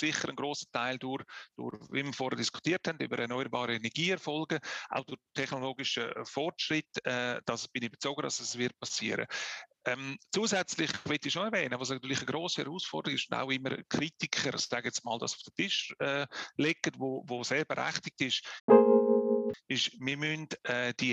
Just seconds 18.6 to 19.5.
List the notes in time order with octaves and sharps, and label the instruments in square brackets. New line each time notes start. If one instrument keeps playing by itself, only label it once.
[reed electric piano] A3 A#3 G#4 A#4 C5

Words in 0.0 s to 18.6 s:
sicher ein großer Teil durch, durch, wie wir vorher diskutiert haben, über erneuerbare Energie erfolgen, auch durch technologischen Fortschritt. Äh, das bin ich überzeugt, dass es wird passieren. Ähm, zusätzlich möchte ich schon erwähnen, was natürlich eine grosse Herausforderung ist, und auch immer Kritiker, sagen jetzt mal, das auf den Tisch äh, legen, wo, wo sehr berechtigt ist,